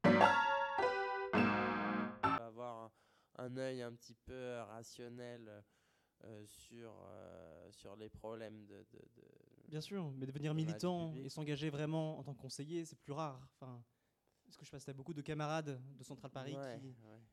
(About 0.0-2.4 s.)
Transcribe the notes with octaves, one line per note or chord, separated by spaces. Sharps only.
G#2 F#3 A#3 D4 B6
C#5 A5 A#5 F6
G4 B4
B1 G#2 A#3 E7
A1 A5 E6